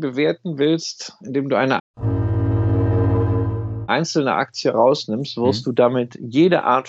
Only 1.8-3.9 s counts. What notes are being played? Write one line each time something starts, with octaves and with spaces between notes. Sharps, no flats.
A1 F#2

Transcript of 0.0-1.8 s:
bewerten willst, indem du eine